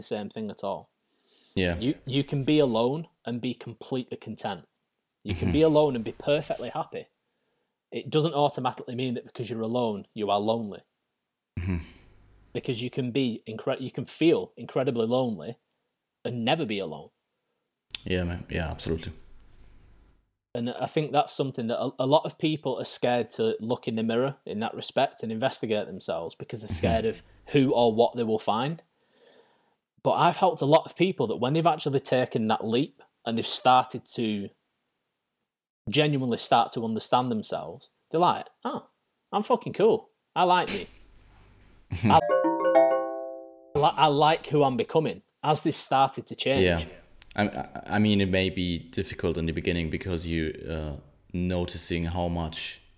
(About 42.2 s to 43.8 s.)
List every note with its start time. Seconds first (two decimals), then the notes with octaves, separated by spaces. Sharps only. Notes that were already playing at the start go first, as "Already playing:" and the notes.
Already playing: D5 F5
42.29 G4 C5
42.44 E4
42.60 G4 C5
42.75 E4 E5 G5
42.91 G4 C5